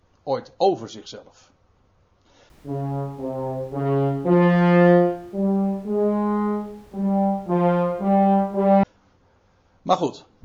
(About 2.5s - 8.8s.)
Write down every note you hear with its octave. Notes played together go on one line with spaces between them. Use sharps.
C#3
C3
C#3
F3
G3
G#3
G3
F3
G3
G3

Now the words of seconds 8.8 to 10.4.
Maar goed,